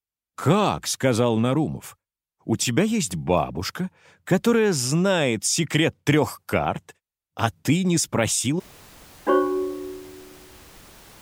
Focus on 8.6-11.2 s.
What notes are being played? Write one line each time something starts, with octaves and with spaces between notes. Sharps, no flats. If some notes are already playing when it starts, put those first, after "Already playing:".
D4 F4 F#4 C5 C#5 C#6